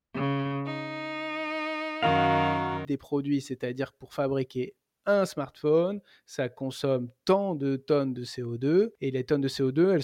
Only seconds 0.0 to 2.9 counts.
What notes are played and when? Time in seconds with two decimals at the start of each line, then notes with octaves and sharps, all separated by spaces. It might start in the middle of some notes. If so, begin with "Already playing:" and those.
0.14 C#3
0.66 D#4
2.03 F#2 D#3 F#4 A#4 F5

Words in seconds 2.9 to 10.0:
des produits, c'est-à-dire pour fabriquer un smartphone, ça consomme tant de tonnes de CO2, et les tonnes de CO2, elles